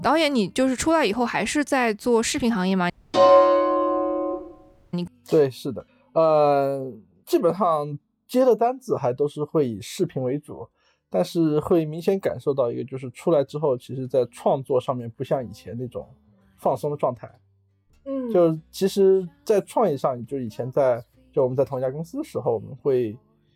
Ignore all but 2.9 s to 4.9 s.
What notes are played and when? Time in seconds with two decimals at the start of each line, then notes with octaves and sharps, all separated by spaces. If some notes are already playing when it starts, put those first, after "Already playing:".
3.14 D#4 F4 F#4 C5 C#5 F#5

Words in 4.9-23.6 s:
你对，是的，呃，基本上接的单子还都是会以视频为主，但是会明显感受到一个，就是出来之后，其实在创作上面不像以前那种放松的状态。嗯就其实，在创意上，就以前在就我们在同一家公司的时候，我们会